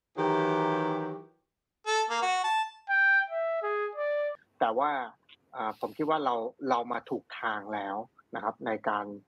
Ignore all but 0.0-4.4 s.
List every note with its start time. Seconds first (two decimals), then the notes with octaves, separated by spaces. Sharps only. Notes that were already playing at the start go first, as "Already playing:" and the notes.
0.18 D#3 E3 F#3 G4
1.86 A4
2.10 A#3
2.22 F#4
2.44 A5
2.89 G5
3.30 E5
3.63 G#4
3.96 D5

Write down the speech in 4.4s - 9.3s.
แต่ว่าผมคิดว่าเราเรามาถูกทางแล้วนะครับ ในการ